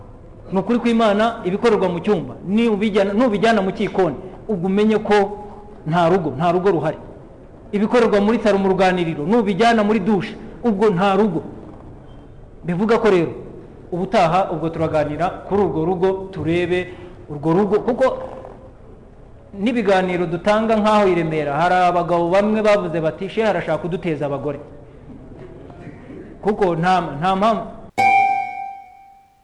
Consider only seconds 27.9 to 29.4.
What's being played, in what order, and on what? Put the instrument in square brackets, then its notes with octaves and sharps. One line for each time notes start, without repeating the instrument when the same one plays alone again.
[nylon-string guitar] F#5 G5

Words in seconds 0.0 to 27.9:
Ni ukuri kw'imana ibikorerwa mu cyumba nubijyana mu cyikoni. Ubwo umenye ko nta rugo nta rugo ruhari. Ibikorerwa muri saro mu ruganiriro nubijyana muri dushe ubwo nta rugo. Bivuga ko rero ubutaha ubwo turaganira kuri urwo rugo turebe urwo rugo kuko n'ibiganiro dutanga nk'aho i remera hari abagabo bamwe bavuze bati she harashaka kuduteza abagore. Kuko nta mpamvu